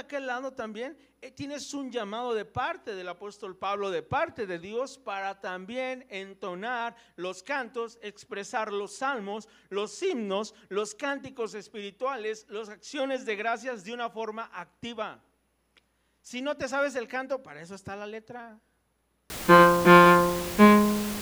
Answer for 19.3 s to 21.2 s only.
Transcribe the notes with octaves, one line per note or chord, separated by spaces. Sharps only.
F3
F3
G#3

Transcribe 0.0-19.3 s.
aquel lado también, eh, tienes un llamado de parte del apóstol Pablo, de parte de Dios, para también entonar los cantos, expresar los salmos, los himnos, los cánticos espirituales, las acciones de gracias de una forma activa. Si no te sabes el canto, para eso está la letra.